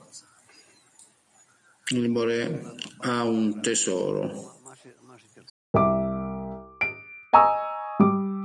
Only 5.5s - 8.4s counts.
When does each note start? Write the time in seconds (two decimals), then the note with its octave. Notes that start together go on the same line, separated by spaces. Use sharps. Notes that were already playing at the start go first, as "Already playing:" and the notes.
5.74 C2 E5 D6
6.81 D7
7.33 D#5 G#5 A#5 C#6 D#6 E6
8.00 G3 D6